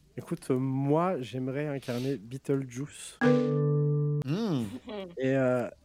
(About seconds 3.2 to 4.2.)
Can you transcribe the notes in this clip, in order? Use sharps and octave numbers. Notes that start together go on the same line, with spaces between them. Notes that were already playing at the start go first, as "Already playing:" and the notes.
D3 B3 D4 A#4 B4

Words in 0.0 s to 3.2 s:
Écoute, moi j'aimerais incarner Beetlejuice.